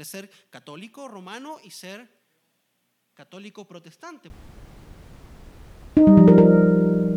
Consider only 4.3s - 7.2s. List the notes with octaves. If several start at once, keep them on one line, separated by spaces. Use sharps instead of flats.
D#4
G3
F3
A#4
A#4